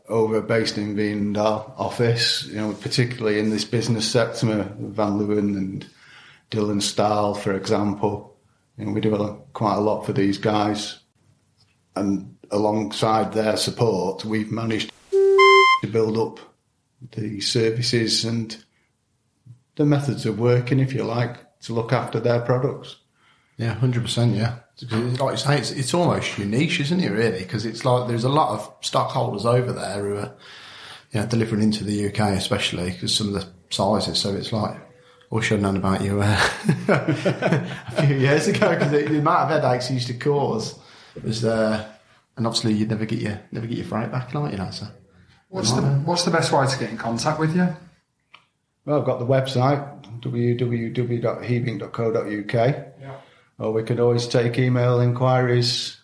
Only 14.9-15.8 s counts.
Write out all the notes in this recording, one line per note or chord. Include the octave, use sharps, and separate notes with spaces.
G4
C6